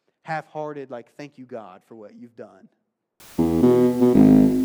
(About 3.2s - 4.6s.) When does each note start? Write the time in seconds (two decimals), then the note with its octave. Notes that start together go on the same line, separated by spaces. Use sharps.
3.38 E2
3.62 B2
4.01 B2
4.15 G#1